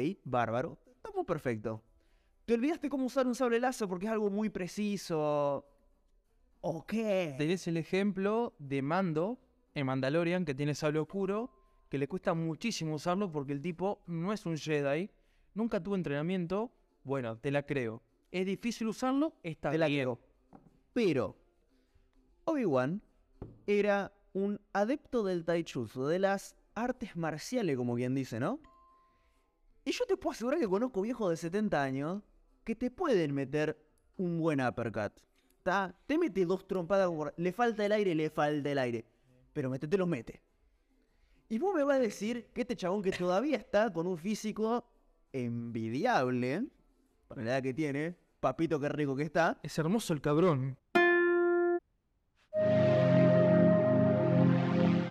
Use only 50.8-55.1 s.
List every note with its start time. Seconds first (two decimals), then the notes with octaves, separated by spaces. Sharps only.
50.95 F4
52.54 G#2 C3 F3 D#5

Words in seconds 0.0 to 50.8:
bárbaro. Estamos perfecto. Te olvidaste cómo usar un sable láser porque es algo muy preciso. Ok. Tenés el ejemplo de Mando en Mandalorian, que tiene sable oscuro, que le cuesta muchísimo usarlo porque el tipo no es un Jedi, nunca tuvo entrenamiento. Bueno, te la creo. Es difícil usarlo, está Te la bien. Pero Obi-Wan era un adepto del taijutsu, de las artes marciales, como quien dice, ¿no? Y yo te puedo asegurar que conozco viejos de 70 años que te pueden meter un buen uppercut. ¿Tá? Te mete dos trompadas, le falta el aire, le falta el aire. Pero mete, te los mete. Y vos me vas a decir que este chabón que todavía está con un físico envidiable, para la edad que tiene, papito qué rico que está, Es hermoso el cabrón.